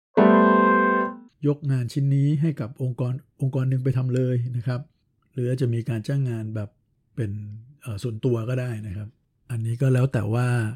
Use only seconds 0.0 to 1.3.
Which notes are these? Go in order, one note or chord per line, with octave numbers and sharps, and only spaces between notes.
G3 A3 B3 C5